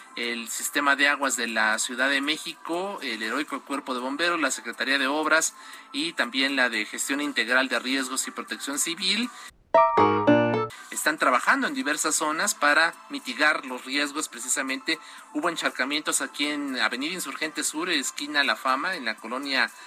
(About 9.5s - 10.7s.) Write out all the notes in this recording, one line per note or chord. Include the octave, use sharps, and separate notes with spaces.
E5 A#5 D6
G#2 F#4 G#4 A#4
A#2 D4
A4